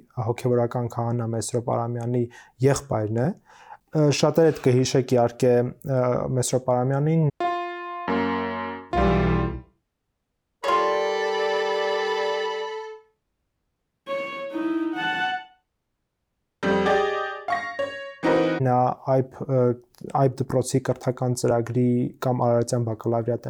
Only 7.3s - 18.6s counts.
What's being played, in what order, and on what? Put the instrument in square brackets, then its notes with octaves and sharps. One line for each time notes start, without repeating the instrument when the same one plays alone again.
[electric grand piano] F4
F#2 A#3
[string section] B1 E3 [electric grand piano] G3 F4
[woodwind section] G3 A#4 D5 [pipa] F4 C#5 [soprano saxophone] A4 [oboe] B5
[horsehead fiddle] C#5
D#4 E4
F#5 A5
[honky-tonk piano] F2 G3
G4 G#4 D5 D#5 A6
F5 C#6 A#6
C#5
E3 C4 D#4 F#4 A#4 B4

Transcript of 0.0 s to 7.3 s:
հոգեվորական քահանա Մեսրոպ Արամյանի եղբայրն է շատերը կհիշեք իհարկե Մեսրոպ Արամյանին